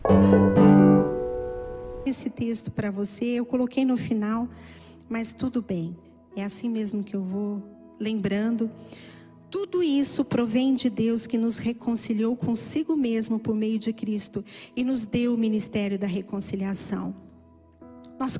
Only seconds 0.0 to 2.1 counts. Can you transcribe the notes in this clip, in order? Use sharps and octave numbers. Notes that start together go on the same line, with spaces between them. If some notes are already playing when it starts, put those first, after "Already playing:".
C#5
G2 B4
B4
D3 G3 B3 D4 A4
F#4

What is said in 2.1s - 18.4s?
esse texto para você. Eu coloquei no final, mas tudo bem. É assim mesmo que eu vou lembrando. Tudo isso provém de Deus que nos reconciliou consigo mesmo por meio de Cristo e nos deu o ministério da reconciliação. Nós